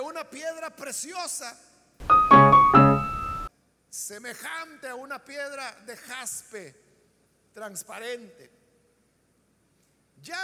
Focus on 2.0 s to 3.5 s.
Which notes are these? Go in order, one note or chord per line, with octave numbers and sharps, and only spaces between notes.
D#6
C#3 G#3 C#4 C#6
C#6
C#3 G#3 C#4 E6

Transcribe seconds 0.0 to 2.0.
una piedra preciosa,